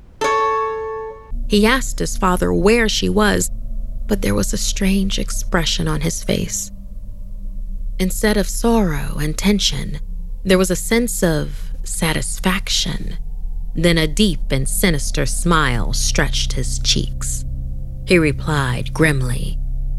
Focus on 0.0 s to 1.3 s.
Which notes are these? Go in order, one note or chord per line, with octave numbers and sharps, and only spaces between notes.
A4 C#5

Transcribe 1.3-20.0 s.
He asked his father where she was, but there was a strange expression on his face. Instead of sorrow and tension, there was a sense of satisfaction. Then a deep and sinister smile stretched his cheeks. He replied grimly,